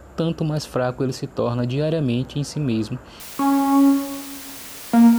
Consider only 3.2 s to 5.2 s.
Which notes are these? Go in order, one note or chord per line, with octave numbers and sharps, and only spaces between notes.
C#4
A#3